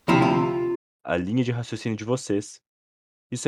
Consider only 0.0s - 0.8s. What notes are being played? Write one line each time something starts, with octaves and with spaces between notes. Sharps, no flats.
D2 C3 F3 E4
F4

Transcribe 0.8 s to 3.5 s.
A linha de raciocínio de vocês. Isso